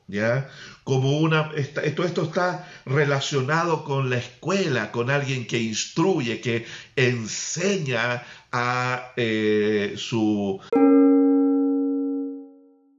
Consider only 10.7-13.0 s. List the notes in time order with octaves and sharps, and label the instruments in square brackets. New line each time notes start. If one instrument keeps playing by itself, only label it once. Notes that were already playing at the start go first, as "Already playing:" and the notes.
[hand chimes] C#4 A#4